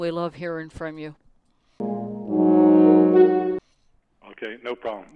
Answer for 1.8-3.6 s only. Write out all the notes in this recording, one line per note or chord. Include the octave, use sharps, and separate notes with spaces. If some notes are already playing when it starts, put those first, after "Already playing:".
Already playing: A#2 G#3
G#2 F#3 D#4
A#4
F#4